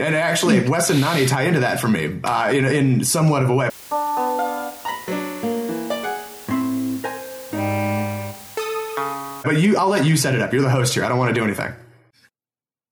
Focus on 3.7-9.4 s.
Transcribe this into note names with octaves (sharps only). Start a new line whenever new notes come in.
D4
B3
F5
A#5 B5
F#3 D4
A#3
E3
D5 D6
G#4 F#5
A2 C4 E4
A#4 C5 G#5
G#2 G3 D#4
A4 D#6
C#3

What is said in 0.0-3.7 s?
And actually, Wes and Nany tie into that for me uh, in, in somewhat of a way.